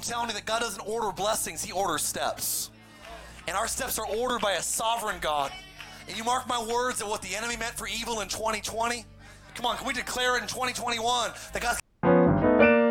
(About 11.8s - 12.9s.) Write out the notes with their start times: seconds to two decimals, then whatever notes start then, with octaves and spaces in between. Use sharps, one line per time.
12.03 F3 B3 C#4
12.26 G#1 G2
12.42 A3 B3 D#4
12.59 A#3 D5 F#6 D7 E7